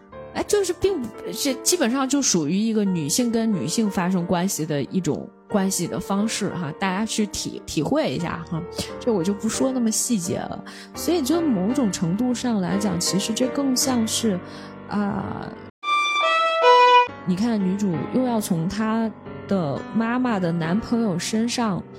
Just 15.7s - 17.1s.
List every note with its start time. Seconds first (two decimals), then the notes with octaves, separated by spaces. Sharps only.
15.85 D6
16.23 E5
16.63 B4